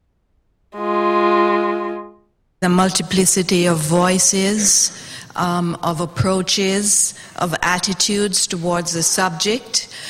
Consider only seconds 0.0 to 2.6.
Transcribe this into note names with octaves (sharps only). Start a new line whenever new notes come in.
G#3 F4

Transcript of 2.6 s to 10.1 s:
a multiplicity of voices, um, of approaches, of attitudes towards the subject,